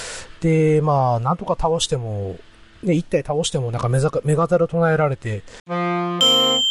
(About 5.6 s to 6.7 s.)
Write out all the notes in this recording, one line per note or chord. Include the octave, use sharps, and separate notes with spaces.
F3
D#2 A#3 C4 G7